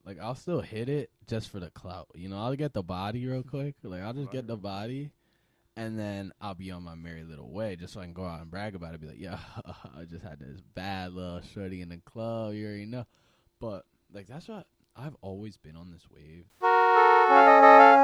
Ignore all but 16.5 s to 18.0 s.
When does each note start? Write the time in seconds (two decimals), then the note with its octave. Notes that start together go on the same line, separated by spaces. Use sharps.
16.63 F#4 A#4
16.96 A4
17.30 C#4
17.35 F5
17.46 D#5
17.62 A4 D#5
17.79 F5